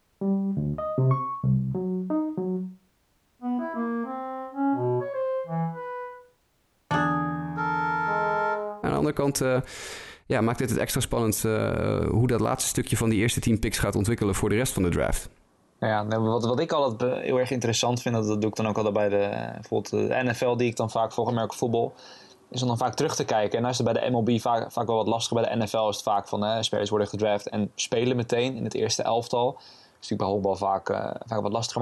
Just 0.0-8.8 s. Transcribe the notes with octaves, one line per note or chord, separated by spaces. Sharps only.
G3
D2
D#5
C3
C#6
C2
F#3
D#4
F#3
B3
E4
A#3
C4
C#4
B2
C#5
C5
E3
B4
E2 D3 D4 G#4
A4 A#4
G#3